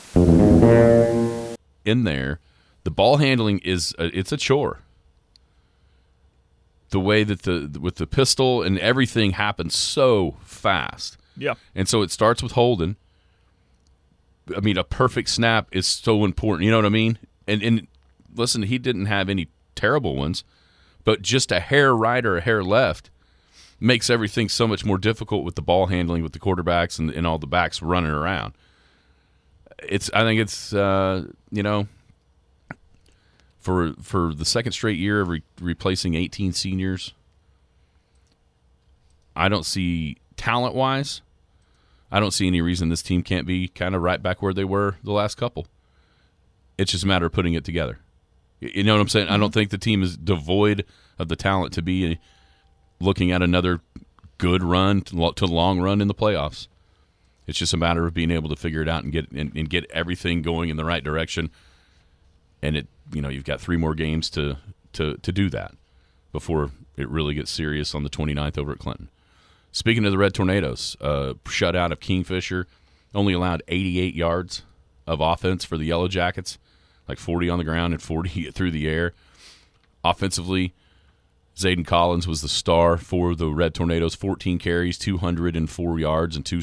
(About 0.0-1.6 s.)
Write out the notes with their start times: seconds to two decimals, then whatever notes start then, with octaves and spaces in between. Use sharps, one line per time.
0.16 F2
0.28 E2
0.39 G#2
0.51 E2
0.62 A#2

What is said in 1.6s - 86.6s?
in there the ball handling is a, it's a chore the way that the with the pistol and everything happens so fast Yeah. and so it starts with Holden. I mean, a perfect snap is so important. You know what I mean? And and listen, he didn't have any terrible ones, but just a hair right or a hair left makes everything so much more difficult with the ball handling with the quarterbacks and, and all the backs running around. It's I think it's uh, you know for for the second straight year of re- replacing 18 seniors. I don't see talent wise. I don't see any reason this team can't be kind of right back where they were the last couple. It's just a matter of putting it together. You know what I'm saying? I don't mm-hmm. think the team is devoid of the talent to be eh, looking at another good run to long run in the playoffs. It's just a matter of being able to figure it out and get and, and get everything going in the right direction. And it, you know, you've got three more games to to to do that before it really gets serious on the 29th over at Clinton. Speaking of the Red Tornadoes, uh, shutout of Kingfisher, only allowed 88 yards of offense for the Yellow Jackets, like 40 on the ground and 40 through the air. Offensively, Zayden Collins was the star for the Red Tornadoes, 14 carries, 204 yards, and two